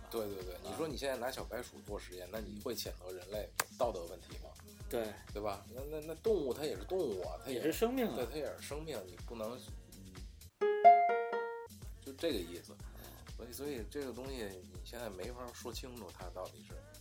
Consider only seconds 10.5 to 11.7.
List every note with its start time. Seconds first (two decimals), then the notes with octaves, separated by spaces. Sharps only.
10.61 G#4
10.84 F5
11.09 A#4
11.32 A#4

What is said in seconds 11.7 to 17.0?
就这个意思。所以，所以这个东西你现在没法说清楚它到底是